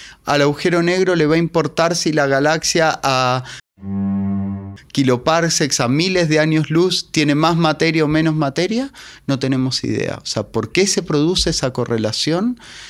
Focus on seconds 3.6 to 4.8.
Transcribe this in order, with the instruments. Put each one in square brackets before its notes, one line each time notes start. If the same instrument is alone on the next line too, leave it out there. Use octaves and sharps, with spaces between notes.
[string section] G2